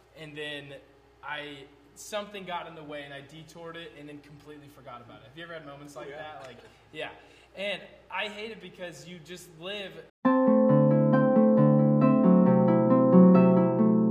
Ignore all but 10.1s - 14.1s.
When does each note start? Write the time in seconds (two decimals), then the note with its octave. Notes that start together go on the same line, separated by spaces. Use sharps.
10.25 C4 A5
10.47 A3
10.69 D3
10.91 E4
11.13 C4 G5
11.36 A3
11.57 D3
11.79 E4
12.01 C4 E5
12.23 F#3
12.46 C3
12.68 E4
12.90 C4
13.12 F#3
13.34 C3 E5
13.56 E4
13.79 A3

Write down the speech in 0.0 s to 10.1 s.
and then I something got in the way, and I detoured it, and then completely forgot about it. Have you ever had moments like yeah. that? Like, yeah. And I hate it because you just live,